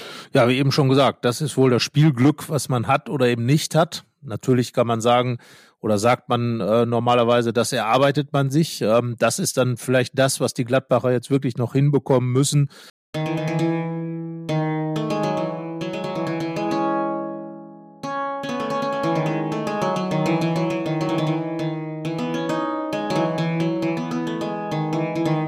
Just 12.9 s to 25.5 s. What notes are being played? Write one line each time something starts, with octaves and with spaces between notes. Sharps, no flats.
D#3
E3
D#3
E3
E3
D#3
A3
G#3
F#3
E3
F#3
G#3
F#3
E3
E3
E3
G#3
C#4
C#4
C#4
B3
A3
C#4
C#4
A3
E3
D#3
G#3
A3
G#3
F#3
F#3
D#3
E3
E3
F#3
E3
D#3
F#3
E3
D#3
E3
D#3
E3
B3
C#4
D#4
G#3
F#3
E3
E3
F#3
E3
B3
B3
A3
G#3
D#3
E3
E3
D#3